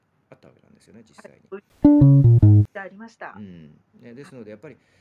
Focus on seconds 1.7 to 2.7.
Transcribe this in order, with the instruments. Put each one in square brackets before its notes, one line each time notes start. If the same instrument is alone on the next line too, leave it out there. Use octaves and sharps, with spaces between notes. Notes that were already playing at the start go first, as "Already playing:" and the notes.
[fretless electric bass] D4
C#3
A#2
G#2